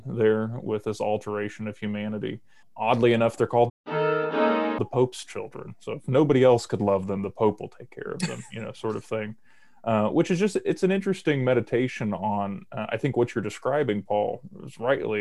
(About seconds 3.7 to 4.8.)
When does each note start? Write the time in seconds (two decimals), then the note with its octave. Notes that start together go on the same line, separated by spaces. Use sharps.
3.87 D#3 A4
4.30 G#3 A#3 C#4 D#4 A4